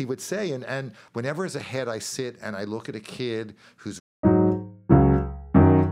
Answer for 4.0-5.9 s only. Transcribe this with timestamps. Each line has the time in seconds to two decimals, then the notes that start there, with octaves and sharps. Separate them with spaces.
4.23 G#2 F#3 D#4
4.89 C#2 C#3 F#3
5.54 F#2 D#3 F#3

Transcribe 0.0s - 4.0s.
he would say. And, and whenever as a head I sit and I look at a kid who's